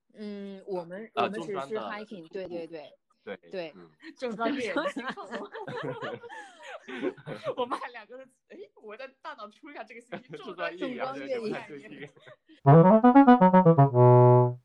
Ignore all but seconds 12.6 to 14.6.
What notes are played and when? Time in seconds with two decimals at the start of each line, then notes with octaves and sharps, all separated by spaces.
12.67 C#3
12.75 E3
12.83 F#3
12.90 A3
13.04 B3
13.15 C#4
13.27 B3
13.41 F#3
13.53 F#3
13.65 E3
13.78 C#3
13.90 B2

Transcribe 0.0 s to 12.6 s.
嗯，我们我们只是 hiking，对对对。对对，正专业。我们还两个人，哎，我在大脑出一下这个信息，正专业越野。